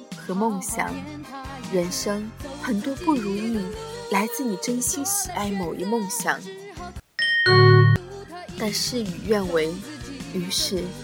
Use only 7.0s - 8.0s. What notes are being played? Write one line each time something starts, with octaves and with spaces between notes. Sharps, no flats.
A#6 G7
A2 D3 F#3 F#4 F#6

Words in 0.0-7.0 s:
和梦想。人生很多不如意，来自你真心喜爱某一梦想。